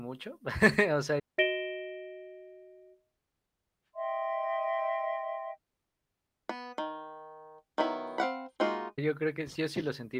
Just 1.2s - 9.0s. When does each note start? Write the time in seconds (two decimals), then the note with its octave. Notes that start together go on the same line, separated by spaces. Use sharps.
1.38 F#4 D#5 A#6 D7 E7 G7
3.94 D#5 E5 G5 C6
6.49 B3
6.78 D#3
7.78 D#3 F#3 B3 E4 B5
8.18 C4 F5 F#5 B5
8.60 G#3 A#3 D#4 F4 F#4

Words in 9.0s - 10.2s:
yo creo que yo sí lo sentí